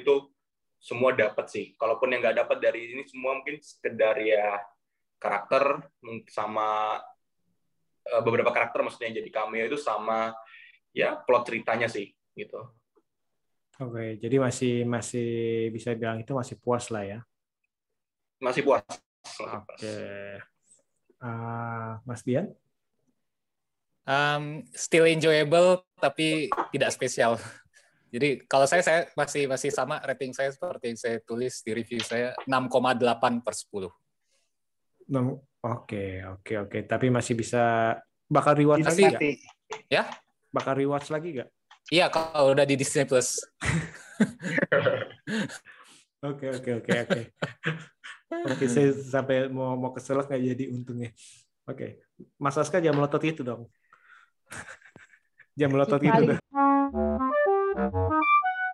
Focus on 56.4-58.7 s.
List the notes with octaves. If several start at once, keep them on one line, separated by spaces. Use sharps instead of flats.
C#4
D2
C4
D5
G4
C2
F#2
D#4
D6
F#5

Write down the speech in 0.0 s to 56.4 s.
itu semua dapat sih kalaupun yang nggak dapat dari ini semua mungkin sekedar ya karakter sama eh, beberapa karakter maksudnya yang jadi cameo itu sama ya plot ceritanya sih gitu Oke, jadi masih masih bisa bilang itu masih puas lah ya. masih puas Oke. Ah, Mas Dian? Um, still enjoyable tapi tidak spesial. Jadi kalau saya saya masih masih sama rating saya seperti yang saya tulis di review saya 6,8 per 10. Oke, oke, oke. Tapi masih bisa bakal rewatch lagi nggak? Dinikmati. Bakal rewatch lagi nggak? Iya kalau udah di Disney Plus. Oke, oke, oke, oke. Oke, saya sampai mau mau keselak nggak jadi untungnya. Oke, Mas Aska jangan melotot itu dong. jangan melotot si itu paling dong.